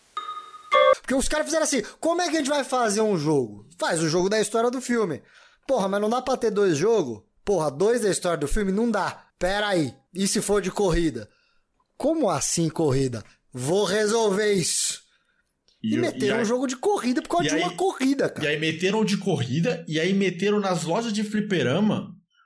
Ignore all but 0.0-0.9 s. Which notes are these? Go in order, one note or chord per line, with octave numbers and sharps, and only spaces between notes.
D#6
C5 D5 C#6 D6 C7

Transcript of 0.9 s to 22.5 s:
Porque os caras fizeram assim: como é que a gente vai fazer um jogo? Faz o jogo da história do filme. Porra, mas não dá pra ter dois jogos? Porra, dois da história do filme? Não dá. Pera aí. E se for de corrida? Como assim corrida? Vou resolver isso. E, o- meteram aí- um jogo de corrida por causa e de aí- uma corrida, E cara. aí meteram de corrida e aí meteram nas lojas de fliperama